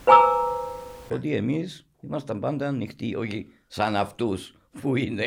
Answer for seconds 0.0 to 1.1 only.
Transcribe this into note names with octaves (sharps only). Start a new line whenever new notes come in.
B4 C5 G#5 A#5 D6 E6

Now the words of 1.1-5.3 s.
ότι εμείς ήμασταν πάντα ανοιχτοί, όχι σαν αυτούς που είναι.